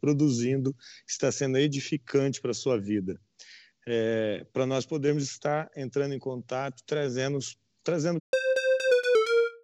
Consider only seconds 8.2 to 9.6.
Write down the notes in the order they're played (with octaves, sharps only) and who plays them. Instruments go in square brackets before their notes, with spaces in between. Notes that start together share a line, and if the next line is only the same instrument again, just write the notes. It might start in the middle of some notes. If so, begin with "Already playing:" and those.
[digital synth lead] C5
C5
C5
B4
B4
A4
A#4